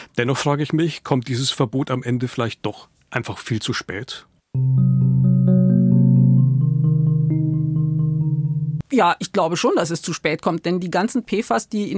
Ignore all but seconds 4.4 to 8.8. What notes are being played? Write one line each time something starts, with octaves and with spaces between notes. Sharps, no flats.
C3
F#3
C3
F#3
F#3
A#3
C3
C3
D#3
D#3
D#3
D#3
D#4
D#3
D#3
D#3
C#3
C#3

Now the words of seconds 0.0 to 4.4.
Dennoch frage ich mich, kommt dieses Verbot am Ende vielleicht doch einfach viel zu spät?